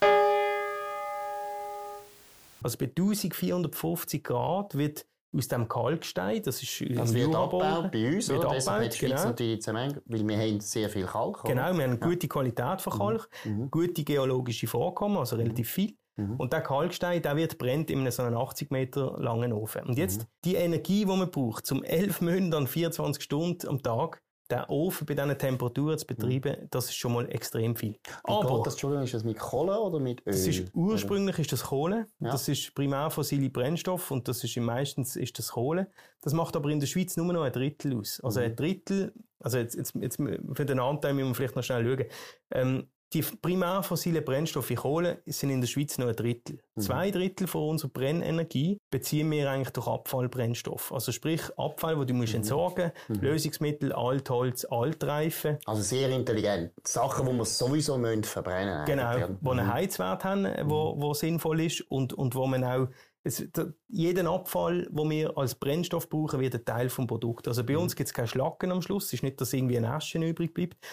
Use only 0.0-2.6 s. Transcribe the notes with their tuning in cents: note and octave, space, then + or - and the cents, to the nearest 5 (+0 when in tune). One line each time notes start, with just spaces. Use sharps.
G#4 -20 D5 +0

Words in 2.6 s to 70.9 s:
Also bei 1450 Grad wird aus dem Kalkstein, das ist das wird abgebaut bei uns, wird oder? Abgebaut, hat genau. natürlich Zement, weil wir haben sehr viel Kalk. Oder? Genau, wir haben eine gute Qualität von Kalk, mhm. mhm. gute geologische Vorkommen, also relativ viel. Mhm. Und der Kalkstein, der wird brennt in einem so einen 80 Meter langen Ofen. Und jetzt mhm. die Energie, die man braucht, zum 11 Monate an 24 Stunden am Tag, den Ofen bei diesen Temperaturen zu betreiben, mhm. das ist schon mal extrem viel. Aber das, Entschuldigung, ist das mit Kohle oder mit Öl? Das ist, ursprünglich ist das Kohle. Ja. Das ist primär fossile Brennstoff und das ist meistens ist das Kohle. Das macht aber in der Schweiz nur noch ein Drittel aus. Also mhm. ein Drittel, also jetzt, jetzt, jetzt für den Anteil müssen wir vielleicht noch schnell schauen. Ähm, die primär fossilen Brennstoffe Kohle sind in der Schweiz nur ein Drittel. Mhm. Zwei Drittel von unserer Brennenergie beziehen wir eigentlich durch Abfallbrennstoff. Also sprich Abfall, wo du musst mhm. entsorgen, mhm. Lösungsmittel, Altholz, Altreifen. Also sehr intelligent. Sachen, wo wir sowieso müssen verbrennen Genau, ja. wo einen mhm. Heizwert haben, wo, wo sinnvoll ist und, und wo man auch es, jeden Abfall, den wir als Brennstoff brauchen, wird ein Teil vom Produkt. Also bei mhm. uns gibt es keine Schlacken am Schluss. Es ist nicht, dass irgendwie ein Asche übrig bleibt,